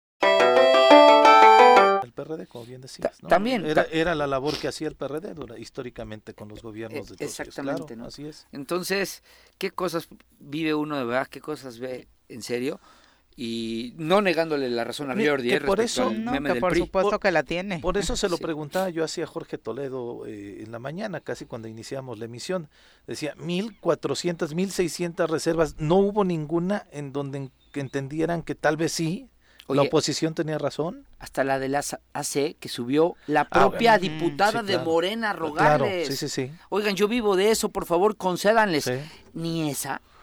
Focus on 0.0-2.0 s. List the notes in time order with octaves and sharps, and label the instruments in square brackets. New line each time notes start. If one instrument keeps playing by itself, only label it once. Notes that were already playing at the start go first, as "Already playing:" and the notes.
[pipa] G3 [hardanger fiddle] E5
[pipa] B2
[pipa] C4 [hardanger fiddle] E5
[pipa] G4
D4
A3
[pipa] A4 [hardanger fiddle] G5
[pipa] A3
B3
G3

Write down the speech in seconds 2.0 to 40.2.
el PRD, como bien decías. También. Era, la labor que hacía el PRD históricamente con los gobiernos de todos Exactamente, ¿no? Así es. Entonces, ¿qué cosas vive uno de verdad? ¿Qué cosas ve en serio? Y no negándole la razón a Jordi que por eso que por supuesto que la tiene por eso se lo preguntaba yo hacía Jorge Toledo eh, en la mañana casi cuando iniciamos la emisión decía mil cuatrocientas mil seiscientas reservas no hubo ninguna en donde entendieran que tal vez sí la oposición tenía razón. Hasta la de la AC que subió la ah, propia diputada de Morena a rogarles. sí, sí, sí. Oigan, yo vivo de eso, por favor, concédanles. Ni esa.